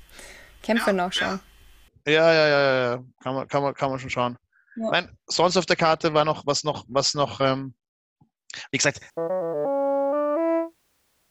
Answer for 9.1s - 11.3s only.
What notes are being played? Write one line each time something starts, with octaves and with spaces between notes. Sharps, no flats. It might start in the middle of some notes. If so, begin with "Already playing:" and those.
E3
F#3
E3
D3
C#4
D4
E4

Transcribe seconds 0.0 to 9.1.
Kämpfe nachschauen. Ja, ja, ja, ja, ja. Kann man, kann man, kann man schon schauen. Ja. Nein, sonst auf der Karte war noch, was noch, was noch, ähm, wie gesagt,